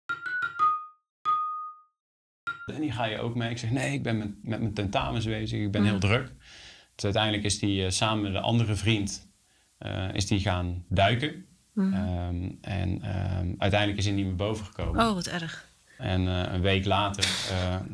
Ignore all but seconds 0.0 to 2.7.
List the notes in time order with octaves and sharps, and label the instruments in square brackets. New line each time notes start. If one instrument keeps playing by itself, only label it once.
[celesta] F6
F#6
F6
D#6
D#6
F6